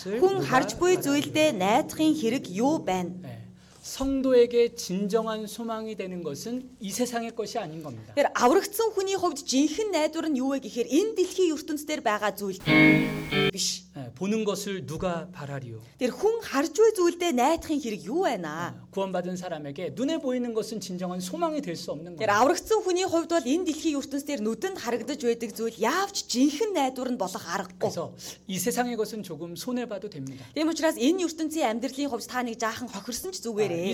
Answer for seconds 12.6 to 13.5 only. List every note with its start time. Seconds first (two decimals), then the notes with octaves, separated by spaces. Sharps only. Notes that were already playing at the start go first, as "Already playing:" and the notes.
12.66 D#2 D#3 G#3 C4 D#4
13.32 D3 G3